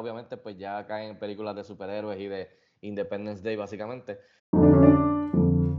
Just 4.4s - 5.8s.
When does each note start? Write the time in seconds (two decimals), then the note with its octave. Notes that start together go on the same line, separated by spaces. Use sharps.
4.53 F2 D3 D#4
4.63 D4
4.73 C#4
4.83 D4
5.33 F2 D3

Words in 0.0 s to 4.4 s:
obviamente pues ya caen en películas de superhéroes y de Independence Day básicamente.